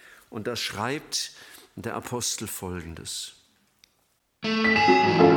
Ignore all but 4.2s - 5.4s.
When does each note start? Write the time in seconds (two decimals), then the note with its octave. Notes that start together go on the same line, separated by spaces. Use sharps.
4.44 A3
4.64 B6
4.76 G#4 E7
4.88 F#3
5.04 G#2 E3
5.19 F#2 F4 A4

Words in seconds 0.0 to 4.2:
Und da schreibt der Apostel folgendes.